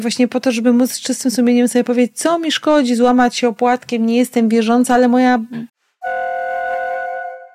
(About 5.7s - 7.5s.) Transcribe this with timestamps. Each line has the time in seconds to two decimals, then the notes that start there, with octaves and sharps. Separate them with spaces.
6.02 C5 F5 F#5 F#6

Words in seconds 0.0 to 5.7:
właśnie po to, żeby móc z czystym sumieniem sobie powiedzieć, co mi szkodzi złamać się opłatkiem, nie jestem wierząca, ale moja